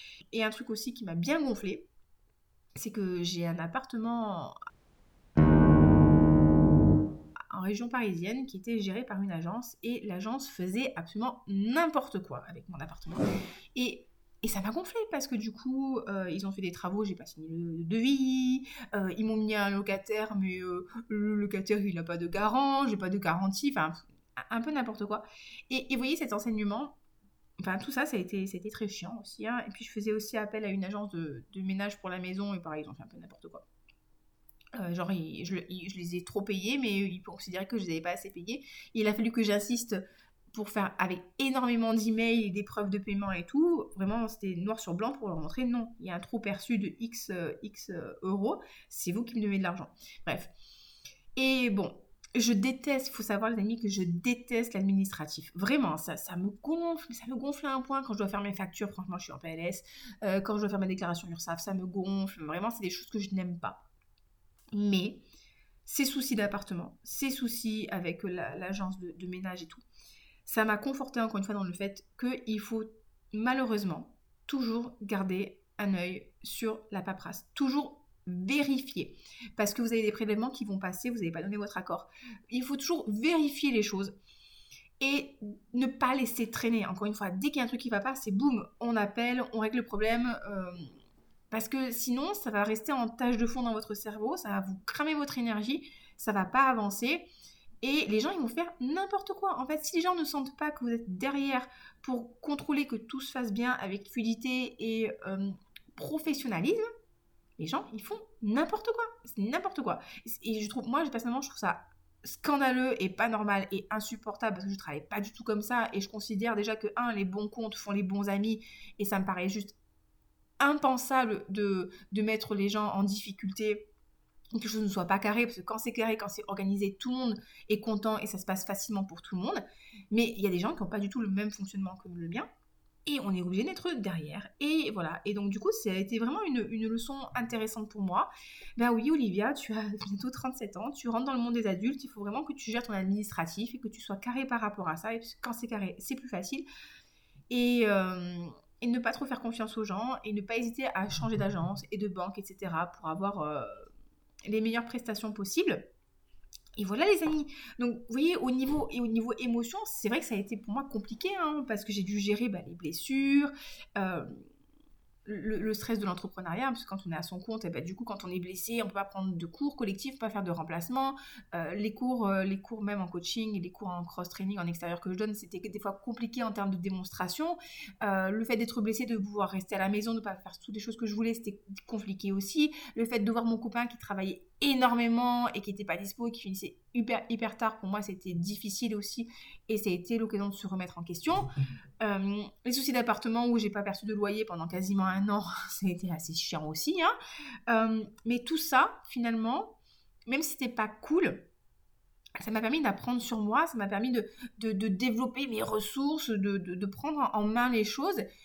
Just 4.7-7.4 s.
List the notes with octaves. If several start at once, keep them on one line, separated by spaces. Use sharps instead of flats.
G1 D#2